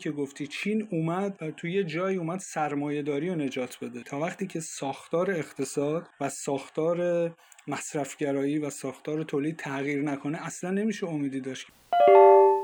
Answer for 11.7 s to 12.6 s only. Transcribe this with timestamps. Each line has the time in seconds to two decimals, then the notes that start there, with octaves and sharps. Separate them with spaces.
11.93 F5
12.00 D5
12.08 G4
12.15 A5